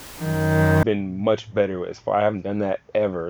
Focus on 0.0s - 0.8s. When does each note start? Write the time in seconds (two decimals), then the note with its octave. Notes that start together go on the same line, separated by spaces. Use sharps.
0.21 F#2 D#3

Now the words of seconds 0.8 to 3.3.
been much better as far. I haven't done that ever.